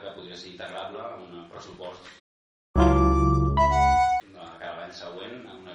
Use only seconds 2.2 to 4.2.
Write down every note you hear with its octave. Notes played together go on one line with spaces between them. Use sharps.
C#2 F#3 E4 F4 D6
E5 B5
F#5